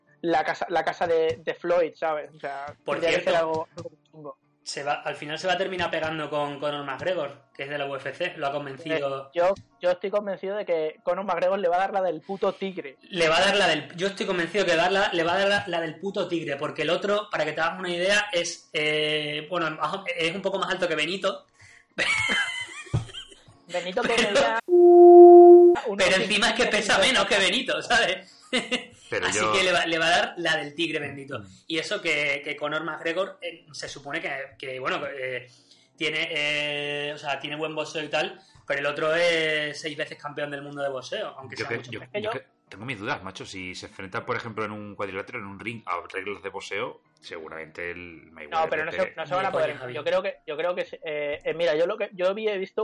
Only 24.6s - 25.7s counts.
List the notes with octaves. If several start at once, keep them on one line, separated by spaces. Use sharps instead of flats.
F4